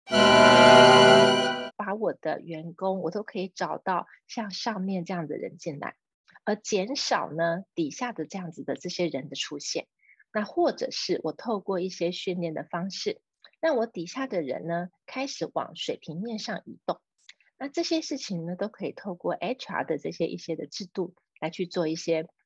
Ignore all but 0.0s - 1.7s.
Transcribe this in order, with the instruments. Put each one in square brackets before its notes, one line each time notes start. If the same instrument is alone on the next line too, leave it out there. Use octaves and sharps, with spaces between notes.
[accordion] D#2 E5 F6 [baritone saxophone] B2 [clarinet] G#3 [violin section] B4 G5 F#6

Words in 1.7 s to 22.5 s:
把我的员工，我都可以找到像上面这样的人进来，而减少呢底下的这样子的这些人的出现。那或者是我透过一些训练的方式，让我底下的人呢开始往水平面上移动。那这些事情呢，都可以透过 HR 的这些一些的制度来去做一些